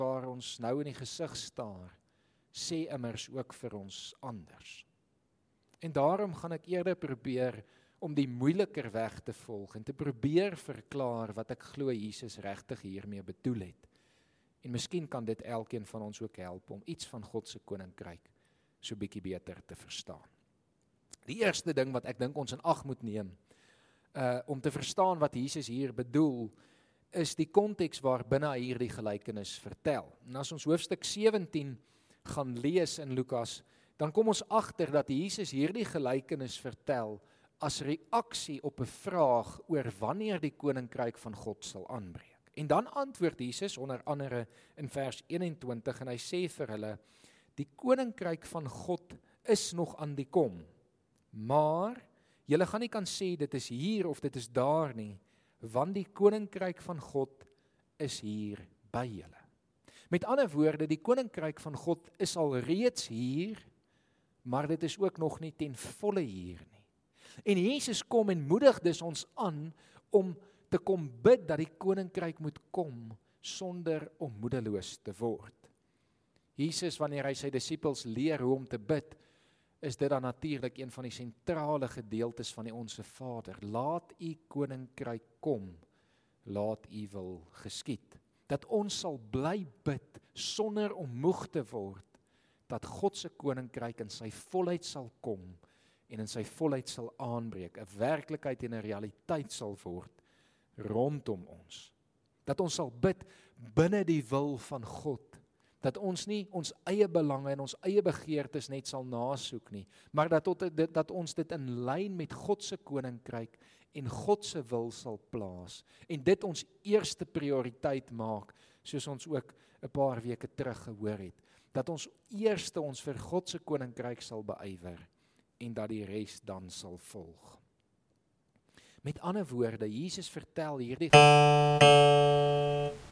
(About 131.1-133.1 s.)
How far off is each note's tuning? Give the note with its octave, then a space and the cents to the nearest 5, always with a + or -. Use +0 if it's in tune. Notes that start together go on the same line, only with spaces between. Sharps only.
D3 +0
D3 -25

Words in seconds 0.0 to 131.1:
waar ons nou in die gesig staar, sê immers ook vir ons anders. En daarom gaan ek eerder probeer om die moeiliker weg te volg en te probeer verklaar wat ek glo Jesus regtig hiermee bedoel het. En miskien kan dit elkeen van ons ook help om iets van God se koninkryk so bietjie beter te verstaan. Die eerste ding wat ek dink ons in ag moet neem uh om te verstaan wat Jesus hier bedoel is die konteks waarbinne hy hierdie gelykenis vertel. En as ons hoofstuk 17 gaan lees in Lukas, dan kom ons agter dat Jesus hierdie gelykenis vertel as reaksie op 'n vraag oor wanneer die koninkryk van God sal aanbreek. En dan antwoord Jesus onder andere in vers 21 en hy sê vir hulle: "Die koninkryk van God is nog aan die kom, maar Julle gaan nie kan sê dit is hier of dit is daar nie, want die koninkryk van God is hier by julle. Met ander woorde, die koninkryk van God is al reeds hier, maar dit is ook nog nie ten volle hier nie. En Jesus kom en moedig dus ons aan om te kom bid dat die koninkryk moet kom sonder om moedeloos te word. Jesus wanneer hy sy disippels leer hoe om te bid, is dit dan natuurlik een van die sentrale gedeeltes van die onsse Vader. Laat u koninkryk kom. Laat u wil geskied. Dat ons sal bly bid sonder om moeg te word dat God se koninkryk in sy volheid sal kom en in sy volheid sal aanbreek, 'n werklikheid en 'n realiteit sal word rondom ons. Dat ons sal bid binne die wil van God dat ons nie ons eie belange en ons eie begeertes net sal nasoek nie, maar dat tot dit dat ons dit in lyn met God se koninkryk en God se wil sal plaas en dit ons eerste prioriteit maak, soos ons ook 'n paar weke terug gehoor het, dat ons eerste ons vir God se koninkryk sal beywer en dat die res dan sal volg. Met ander woorde, Jesus vertel hierdie